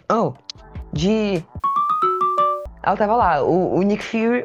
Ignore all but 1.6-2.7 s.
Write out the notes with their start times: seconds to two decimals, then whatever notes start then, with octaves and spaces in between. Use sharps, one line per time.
1.64 C#6
1.76 D6
1.90 D#6
2.02 F#4 E6
2.21 D6
2.38 D5 D6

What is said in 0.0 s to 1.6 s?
Oh, de.